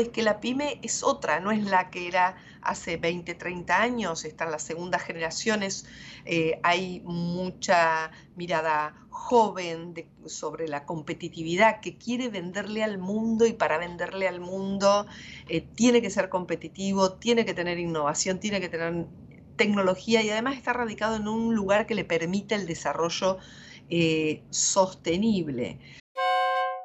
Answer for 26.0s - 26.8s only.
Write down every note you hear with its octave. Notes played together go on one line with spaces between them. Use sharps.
C5 F#5